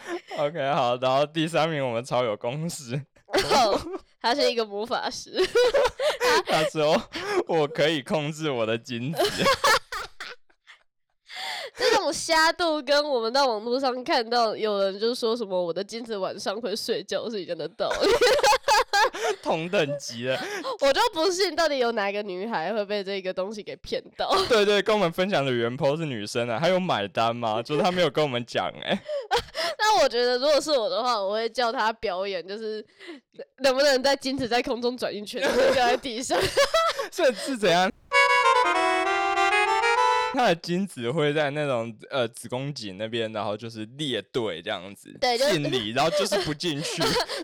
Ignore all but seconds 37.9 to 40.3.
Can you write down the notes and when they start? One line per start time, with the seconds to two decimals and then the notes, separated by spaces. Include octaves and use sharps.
38.13 B4 C#5
38.28 B4 C#5
38.43 A#4 C5
38.54 A4 B4
38.64 D#4 F4
38.74 E4 F#4
39.05 F4 G4
39.36 F4 G4
39.51 F#4 G#4
39.66 G4 A4
39.81 G#4 A#4
39.96 A4 B4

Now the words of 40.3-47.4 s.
他的精子会在那种呃子宫颈那边，然后就是列队这样子，对，敬礼，然后就是不进去，就是